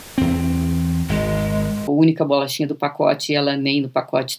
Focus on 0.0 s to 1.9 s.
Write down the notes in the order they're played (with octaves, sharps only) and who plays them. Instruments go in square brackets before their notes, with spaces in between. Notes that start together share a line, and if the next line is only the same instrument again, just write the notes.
[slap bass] E2 C4
[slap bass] G#1 [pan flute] G#3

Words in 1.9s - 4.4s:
única bolachinha do pacote e ela nem no pacote